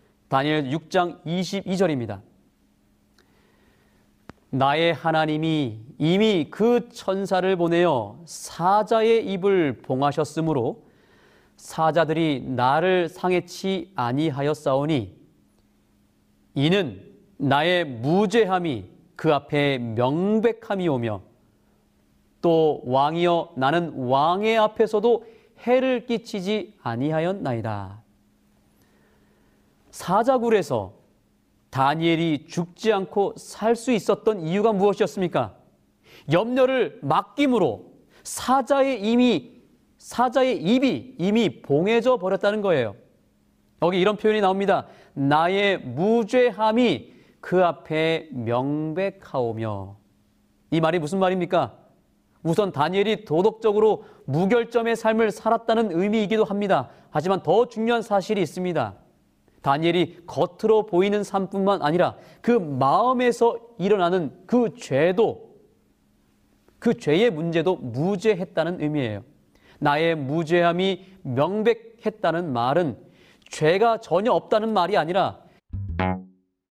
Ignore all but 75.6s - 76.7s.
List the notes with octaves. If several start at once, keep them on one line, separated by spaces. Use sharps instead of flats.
G2
E2
F#2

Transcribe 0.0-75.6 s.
다니엘 6장 22절입니다. 나의 하나님이 이미 그 천사를 보내어 사자의 입을 봉하셨으므로 사자들이 나를 상해치 아니하였사오니 이는 나의 무죄함이 그 앞에 명백함이 오며 또 왕이여 나는 왕의 앞에서도 해를 끼치지 아니하였나이다. 사자굴에서 다니엘이 죽지 않고 살 수 있었던 이유가 무엇이었습니까? 염려를 맡김으로 사자의 이미 사자의 입이 이미 봉해져 버렸다는 거예요. 여기 이런 표현이 나옵니다. 나의 무죄함이 그 앞에 명백하오며. 이 말이 무슨 말입니까? 우선 다니엘이 도덕적으로 무결점의 삶을 살았다는 의미이기도 합니다. 하지만 더 중요한 사실이 있습니다. 다니엘이 겉으로 보이는 삶뿐만 아니라 그 마음에서 일어나는 그 죄도 그 죄의 문제도 무죄했다는 의미예요. 나의 무죄함이 명백했다는 말은 죄가 전혀 없다는 말이 아니라